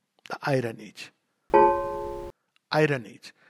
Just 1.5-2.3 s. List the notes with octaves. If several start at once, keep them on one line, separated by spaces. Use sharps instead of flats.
F4 G#4 C#5 A5 C6